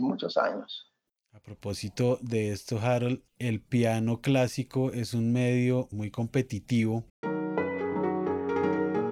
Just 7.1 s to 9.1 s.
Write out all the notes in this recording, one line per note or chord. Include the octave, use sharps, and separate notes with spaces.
D#3 F#3 A#4
F#2 B4
G#4
D#3 F#3
F#4
F#2 G#4
A#4
G#4
D#3 F#3 A#4
A#4
A#2 G#4